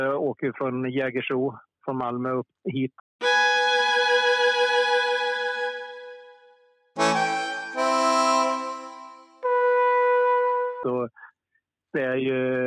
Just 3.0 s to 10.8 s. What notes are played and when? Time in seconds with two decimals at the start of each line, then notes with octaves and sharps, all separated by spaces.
3.21 B4 G#5
6.99 E3 A3 C#4
7.15 G5
7.75 C4 E4
9.45 B4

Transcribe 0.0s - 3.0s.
åker från Jägersro från Malmö upp hit.